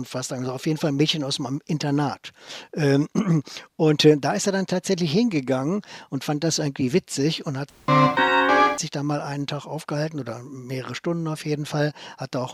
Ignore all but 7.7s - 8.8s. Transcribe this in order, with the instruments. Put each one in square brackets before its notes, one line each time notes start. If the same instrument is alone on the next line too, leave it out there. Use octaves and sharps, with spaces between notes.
[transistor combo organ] D3 C4
[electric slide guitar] C#4 F#4 C5 [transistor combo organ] A#5
[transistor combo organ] D4 G#4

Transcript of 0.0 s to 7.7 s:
fast sagen. Also auf jeden Fall Mädchen aus dem Internat. Ähm, und äh, da ist er dann tatsächlich hingegangen und fand das irgendwie witzig und hat